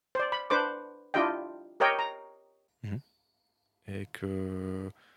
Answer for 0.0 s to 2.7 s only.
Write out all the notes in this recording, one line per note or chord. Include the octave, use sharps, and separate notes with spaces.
C5 D5
B5
D4 B4 C5 D6
D4 E4 F4 G4 D#5 G5
G4 A#4 C#5 D#5 G5
A#5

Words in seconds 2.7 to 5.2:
Mhm. Et que